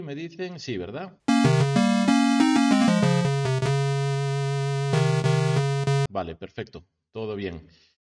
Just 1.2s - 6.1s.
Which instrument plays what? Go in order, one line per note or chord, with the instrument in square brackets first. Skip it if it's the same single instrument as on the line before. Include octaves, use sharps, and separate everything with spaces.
[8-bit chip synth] A#3 C#4
C3 D#3
C#3
G3 A#3
A#3 C#4
C4 D#4
A#3 C#4
G#3 C4
A#3
F3 G#3
C#3 F3
C#3
C3
C3
C#3
C3 D#3
C3 D#3
C#3
C#3